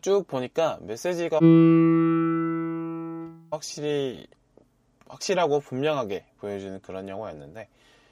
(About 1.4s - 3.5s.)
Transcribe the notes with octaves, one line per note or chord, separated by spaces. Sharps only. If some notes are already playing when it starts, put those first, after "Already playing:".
Already playing: E3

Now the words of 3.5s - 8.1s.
확실히 확실하고 분명하게 보여주는 그런 영화였는데